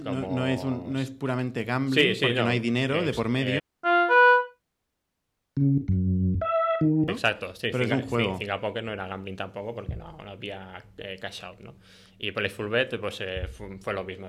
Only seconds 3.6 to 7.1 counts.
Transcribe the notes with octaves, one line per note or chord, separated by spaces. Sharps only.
F4
B4
C#3
F#2
E5
D#3